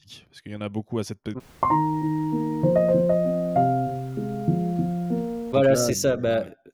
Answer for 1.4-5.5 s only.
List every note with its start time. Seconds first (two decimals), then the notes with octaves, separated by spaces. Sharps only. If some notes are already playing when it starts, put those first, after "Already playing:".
1.63 C6
1.70 D#3 A#5
2.02 D#3
2.32 A#3
2.63 F3 C5
2.76 D#5
2.88 C5
2.94 F3
3.09 D#5
3.24 C4
3.55 C3 F5
3.87 C3
4.17 G#3
4.48 F3
4.79 F3
5.10 A#3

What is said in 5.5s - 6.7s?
Voilà, c'est ça. Bah,